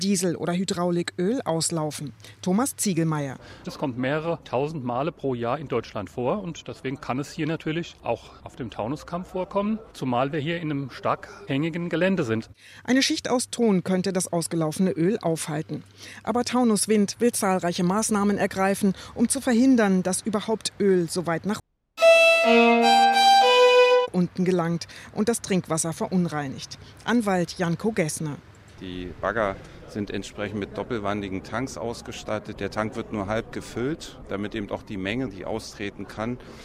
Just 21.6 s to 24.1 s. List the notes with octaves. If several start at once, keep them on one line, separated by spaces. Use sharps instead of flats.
E5
A#3
G5
G5
B4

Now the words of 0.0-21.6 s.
Diesel oder Hydrauliköl auslaufen. Thomas Ziegelmeier. Das kommt mehrere tausend Male pro Jahr in Deutschland vor und deswegen kann es hier natürlich auch auf dem Taunuskamm vorkommen, zumal wir hier in einem stark hängigen Gelände sind. Eine Schicht aus Ton könnte das ausgelaufene Öl aufhalten. Aber Taunuswind will zahlreiche Maßnahmen ergreifen, um zu verhindern, dass überhaupt Öl so weit nach